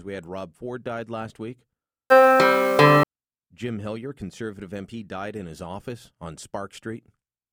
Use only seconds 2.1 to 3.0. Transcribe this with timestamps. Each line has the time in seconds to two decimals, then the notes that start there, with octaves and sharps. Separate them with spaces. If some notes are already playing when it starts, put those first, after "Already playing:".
Already playing: C4
2.40 G3
2.79 D3